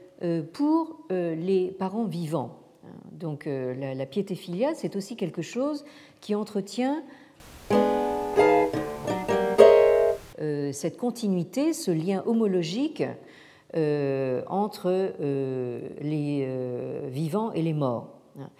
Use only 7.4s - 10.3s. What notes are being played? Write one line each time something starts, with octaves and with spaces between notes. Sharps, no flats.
G#3 B3 D4
D#2 G#4 B4 F5 A5
D2 A#2 D3
F#3 D4
F#3 G3 A#3
G#4 A#4 C5 C#5 D#5 E5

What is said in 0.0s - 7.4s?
euh, pour euh, les parents vivants. Donc euh, la, piété filiale, c'est aussi quelque chose qui entretient